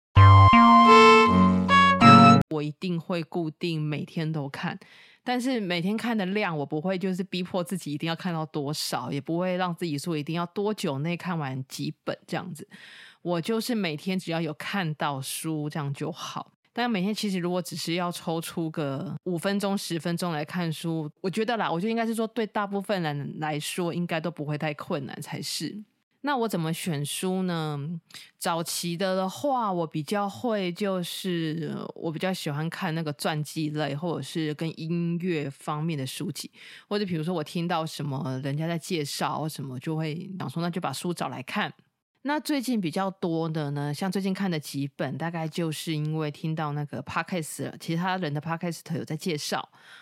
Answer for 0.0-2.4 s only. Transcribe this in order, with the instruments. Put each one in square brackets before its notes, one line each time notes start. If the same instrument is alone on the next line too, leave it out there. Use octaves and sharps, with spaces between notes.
[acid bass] G2 [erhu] C6
[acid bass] A#3
[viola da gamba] A4
F#2
[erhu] C#5
[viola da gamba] A2 C#3 F#3 [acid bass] A#3 [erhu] E6